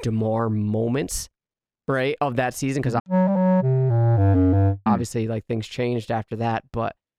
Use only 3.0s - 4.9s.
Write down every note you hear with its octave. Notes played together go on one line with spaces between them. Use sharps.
F#3
G3
F#3
C3
A#2
G2
F#2
G2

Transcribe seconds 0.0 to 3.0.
Demar moments, right, of that season because Mhm.